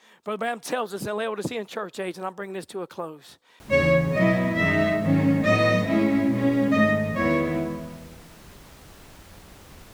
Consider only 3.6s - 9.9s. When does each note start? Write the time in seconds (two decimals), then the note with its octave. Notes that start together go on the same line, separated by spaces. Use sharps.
3.70 D#2 C#3 E3 C#5
4.14 B2 F#3 B3 E4 D#5
4.57 F#2 D#3 G#3 D#4 E5
5.00 G#2 D#3 F#3 C#4
5.43 A2 F#3 B3 D#5
5.86 A2 G#3 C#4 E4
6.30 B2 G#3 C#4
6.72 G#2 D#3 A3 D#5
7.16 E2 D#3 G#3 B3 E4 C#5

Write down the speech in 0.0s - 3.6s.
Brother Branham tells us in Laodicean church age, and I'm bringing this to a close